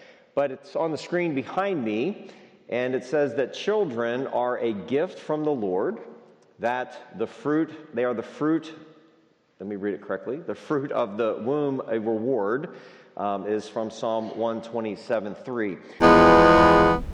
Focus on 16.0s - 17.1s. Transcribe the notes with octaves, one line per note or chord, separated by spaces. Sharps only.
E2 F3 G#3 B3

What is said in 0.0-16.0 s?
But it's on the screen behind me, and it says that children are a gift from the Lord, that the fruit, they are the fruit, let me read it correctly, the fruit of the womb, a reward, um, is from Psalm 127, 3.